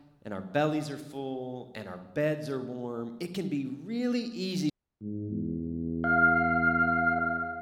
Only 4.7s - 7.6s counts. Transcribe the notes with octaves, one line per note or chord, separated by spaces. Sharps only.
G#2
E2
F5